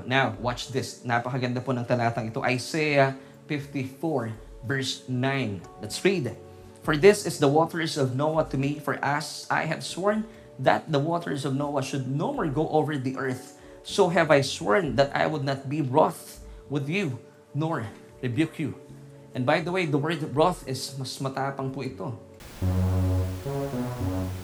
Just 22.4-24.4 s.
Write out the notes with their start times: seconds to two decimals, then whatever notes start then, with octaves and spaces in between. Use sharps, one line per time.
22.62 F#2
23.45 C#3
23.72 B2
24.00 F#2